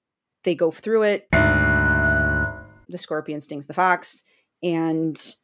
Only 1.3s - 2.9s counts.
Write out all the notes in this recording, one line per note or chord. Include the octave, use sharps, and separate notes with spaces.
G#1 D2 E5 F#6 C7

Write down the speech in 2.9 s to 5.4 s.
The scorpion stings the fox, and